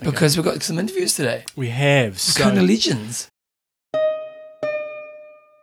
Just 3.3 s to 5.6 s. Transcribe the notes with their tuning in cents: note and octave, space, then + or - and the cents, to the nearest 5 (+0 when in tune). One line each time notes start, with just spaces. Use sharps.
D#5 +5
D#5 -45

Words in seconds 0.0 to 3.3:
okay. Because we've got some interviews today. we have so Kona legends.